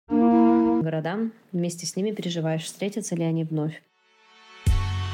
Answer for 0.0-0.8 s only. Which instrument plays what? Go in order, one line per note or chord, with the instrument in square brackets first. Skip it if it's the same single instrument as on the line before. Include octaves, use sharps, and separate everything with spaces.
[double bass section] A#3 [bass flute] D4
[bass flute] E4
E4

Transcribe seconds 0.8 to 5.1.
городам, вместе с ними переживаешь, встретятся ли они вновь.